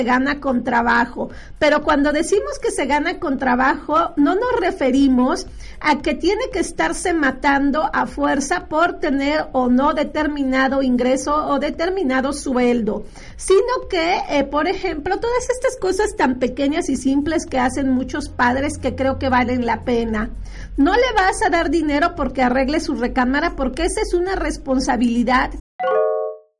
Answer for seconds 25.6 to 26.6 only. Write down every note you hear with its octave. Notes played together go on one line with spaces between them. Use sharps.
A4 C5 D#5 F#5 C#6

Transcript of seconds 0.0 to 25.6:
gana con trabajo. Pero cuando decimos que se gana con trabajo, no nos referimos a que tiene que estarse matando a fuerza por tener o no determinado ingreso o determinado sueldo, sino que, eh, por ejemplo, todas estas cosas tan pequeñas y simples que hacen muchos padres que creo que valen la pena. No le vas a dar dinero porque arregle su recámara, porque esa es una responsabilidad